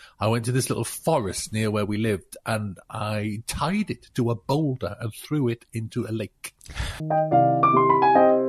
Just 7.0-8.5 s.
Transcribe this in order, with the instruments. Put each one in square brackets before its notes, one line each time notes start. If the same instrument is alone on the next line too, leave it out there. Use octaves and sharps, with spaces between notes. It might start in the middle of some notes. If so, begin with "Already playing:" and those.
Already playing: [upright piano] D#3
D#5 G5
C2 D5 F5
D6
C3 C6
B5
G#5
C4 D#5 G5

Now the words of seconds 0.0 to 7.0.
I went to this little forest near where we lived and I tied it to a boulder and threw it into a lake.